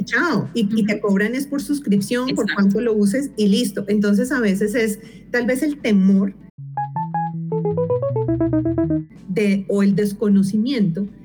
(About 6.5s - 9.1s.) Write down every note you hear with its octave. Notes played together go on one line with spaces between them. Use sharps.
C#3
C#3 G#5
E3 A5
E3 G#5
E3
E3 A4
G#4
G#2
B4
B2 B4
C#5
B2
A4
C#2 E4
E4
B2
D#4
E2 E4
E4
D#3
D#4